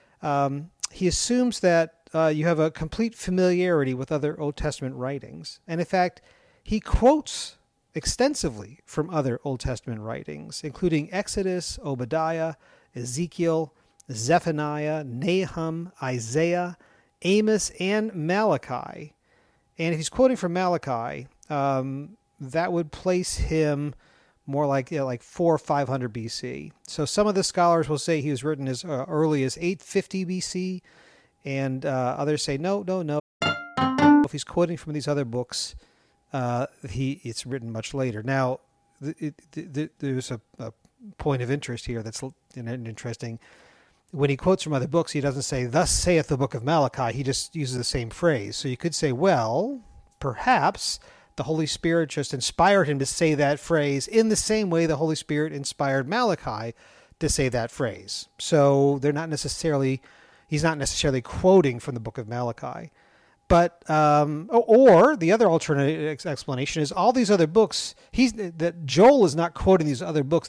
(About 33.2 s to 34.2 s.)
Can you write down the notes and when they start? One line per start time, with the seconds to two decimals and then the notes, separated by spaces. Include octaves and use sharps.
33.42 F5
33.77 C4
33.98 D4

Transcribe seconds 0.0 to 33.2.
um, he assumes that uh, you have a complete familiarity with other Old Testament writings. And in fact, he quotes extensively from other Old Testament writings, including Exodus, Obadiah, Ezekiel, Zephaniah, Nahum, Isaiah, Amos, and Malachi. And if he's quoting from Malachi, um, that would place him more like you know, like four or five hundred BC. So some of the scholars will say he was written as uh, early as 850 BC, and uh, others say no, no, no.